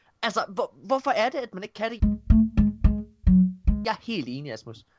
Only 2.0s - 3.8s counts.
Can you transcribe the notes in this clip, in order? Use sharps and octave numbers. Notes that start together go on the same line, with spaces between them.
G#3
A3
G#3
G#3
F#3
G#3